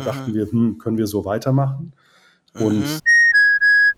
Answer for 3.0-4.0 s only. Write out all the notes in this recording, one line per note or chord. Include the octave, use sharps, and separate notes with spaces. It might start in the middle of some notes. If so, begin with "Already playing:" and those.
A#6
G#6
G#6